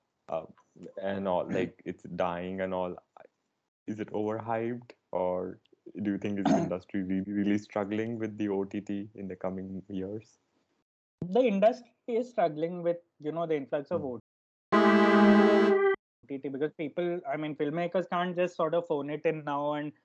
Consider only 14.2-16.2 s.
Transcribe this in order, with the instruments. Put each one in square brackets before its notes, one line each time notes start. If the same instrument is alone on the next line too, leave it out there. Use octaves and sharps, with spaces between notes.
[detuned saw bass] G#3 [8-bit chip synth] A3 E4 [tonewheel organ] G4